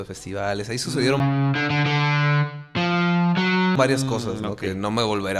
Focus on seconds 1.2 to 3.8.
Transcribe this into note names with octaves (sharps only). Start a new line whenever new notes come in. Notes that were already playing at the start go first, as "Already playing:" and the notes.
Already playing: C#3
D3
D3
D3
F3
F#3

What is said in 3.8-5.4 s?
varias Mm, cosas, ¿no? Que no me volverá